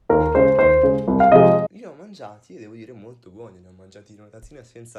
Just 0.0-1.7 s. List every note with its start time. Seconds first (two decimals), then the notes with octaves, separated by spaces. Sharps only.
0.09 D#2 A#4
0.35 C#3 G#3 C5
0.58 D#2 C5
0.83 C#3 G#3
1.08 C2
1.20 F5
1.32 C3 F3 G#3 D#5